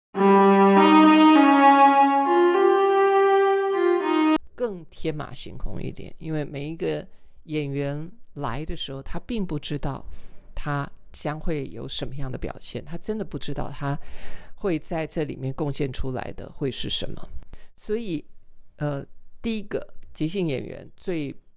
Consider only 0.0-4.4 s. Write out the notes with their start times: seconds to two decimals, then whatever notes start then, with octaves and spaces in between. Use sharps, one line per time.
0.16 G3
0.76 D#4
1.06 D#4
1.35 C#4
2.25 F4
2.54 G4
3.73 F4
4.03 D#4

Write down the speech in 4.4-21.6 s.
更天马行空一点，因为每一个演员来的时候，他并不知道他将会有什么样的表现，他真的不知道他会在这里面贡献出来的会是什么。所以，呃，第一个即兴演员最。